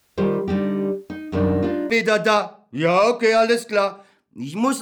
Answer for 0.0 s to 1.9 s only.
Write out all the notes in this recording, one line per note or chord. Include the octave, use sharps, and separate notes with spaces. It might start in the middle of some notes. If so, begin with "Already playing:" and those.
D#3 G3 F4 G4 C5
D3 G3 D#4 G4
D#4
F#2 C3 D#3 G3 D4 D#4
D4 D#4 F4